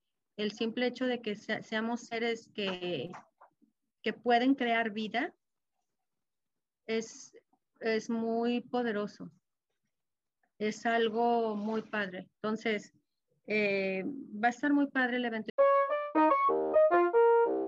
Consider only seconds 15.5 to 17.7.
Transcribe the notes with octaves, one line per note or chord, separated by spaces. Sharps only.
C#5
D5
D#4
C#6
D#2
D#5
F4
A#4
C2